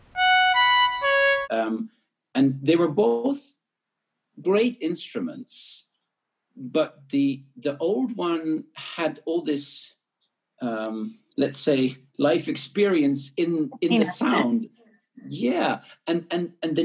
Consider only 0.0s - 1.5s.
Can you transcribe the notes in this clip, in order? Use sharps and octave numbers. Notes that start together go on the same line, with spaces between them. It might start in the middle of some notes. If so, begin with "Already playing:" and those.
F#5
B5
C#5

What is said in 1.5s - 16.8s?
um, and they were both great instruments but the the old one had all this um, let's say life experience in in the sound. Yeah. And and and the